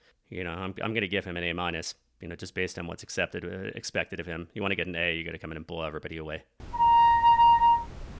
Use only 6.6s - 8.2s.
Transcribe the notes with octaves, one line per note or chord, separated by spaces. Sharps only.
A#5